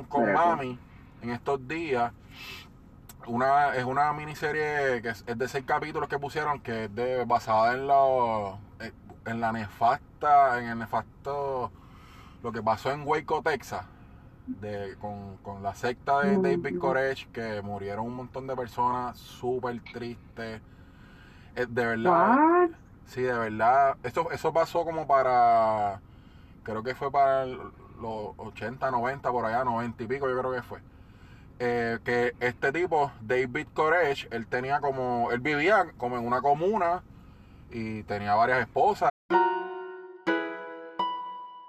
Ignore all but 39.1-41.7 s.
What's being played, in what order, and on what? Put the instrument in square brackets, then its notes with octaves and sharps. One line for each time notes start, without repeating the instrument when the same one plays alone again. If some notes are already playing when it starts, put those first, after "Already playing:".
[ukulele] F4 F#4 A#5
E4 G#4 B4
B5